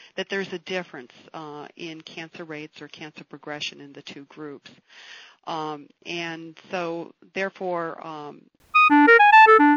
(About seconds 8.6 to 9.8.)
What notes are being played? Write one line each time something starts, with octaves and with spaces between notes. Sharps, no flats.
D#6
D4
A#4
G#5
A5
A4
D4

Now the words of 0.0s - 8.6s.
that there's a difference uh, in cancer rates or cancer progression in the two groups. Um, and so, therefore, um,